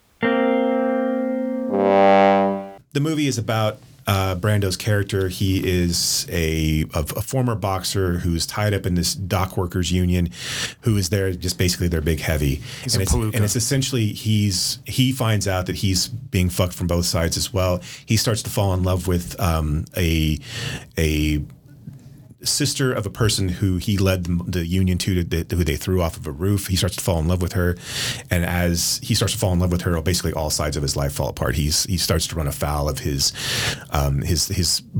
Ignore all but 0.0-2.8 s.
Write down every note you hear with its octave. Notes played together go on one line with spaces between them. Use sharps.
A#3 C4
G2 G3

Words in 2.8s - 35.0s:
the movie is about uh, Brando's character. He is a, a a former boxer who's tied up in this dock workers union, who is there just basically their big heavy. He's and a it's, palooka. and it's essentially he's he finds out that he's being fucked from both sides as well. He starts to fall in love with um, a a sister of a person who he led the, union to, to, who they threw off of a roof. He starts to fall in love with her, and as he starts to fall in love with her, basically all sides of his life fall apart. He's he starts to run afoul of his um, his his